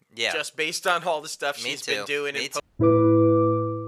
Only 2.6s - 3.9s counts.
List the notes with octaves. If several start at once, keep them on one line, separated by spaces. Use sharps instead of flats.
A2 E4 B4 D6